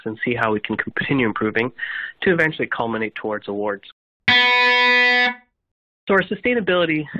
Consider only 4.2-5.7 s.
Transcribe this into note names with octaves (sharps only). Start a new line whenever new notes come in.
B3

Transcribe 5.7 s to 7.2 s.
So our sustainability